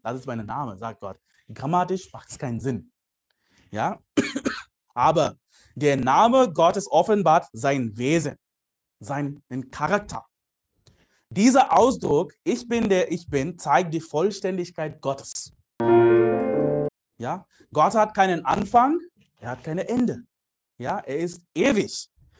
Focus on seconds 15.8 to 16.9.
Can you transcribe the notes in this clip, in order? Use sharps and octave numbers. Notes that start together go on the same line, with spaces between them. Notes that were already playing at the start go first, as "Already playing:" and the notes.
Already playing: A#2
F4
A3
C4
D3